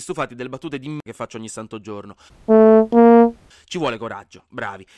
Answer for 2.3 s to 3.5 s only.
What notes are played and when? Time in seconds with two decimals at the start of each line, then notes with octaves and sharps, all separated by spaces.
2.49 A3
2.93 A#3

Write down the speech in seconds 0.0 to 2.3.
stufati delle battute di me che faccio ogni santo giorno.